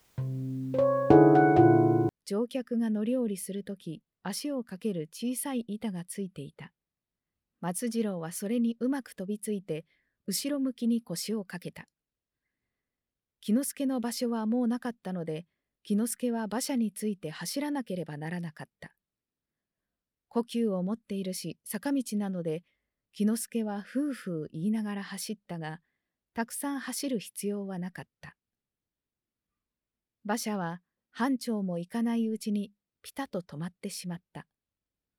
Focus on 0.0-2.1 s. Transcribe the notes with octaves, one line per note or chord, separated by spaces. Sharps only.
C3
C5 C#5
D3 D#4 E4 G#4 A4 F#5
F#5
A#2 D3 E4 F4 F#5